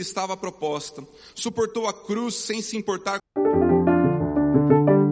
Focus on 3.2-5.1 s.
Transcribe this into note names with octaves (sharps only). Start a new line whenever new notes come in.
D4 G4
A4
F2 G4
F4
F3 G4
D4 F4
D3
D2
D4
D3
D3 A4
G3 D5